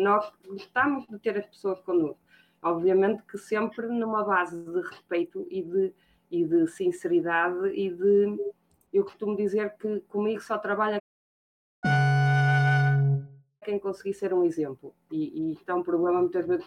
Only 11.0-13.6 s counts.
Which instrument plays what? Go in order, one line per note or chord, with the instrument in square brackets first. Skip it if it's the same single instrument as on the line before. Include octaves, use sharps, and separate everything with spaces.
[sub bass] C#3 [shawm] F#5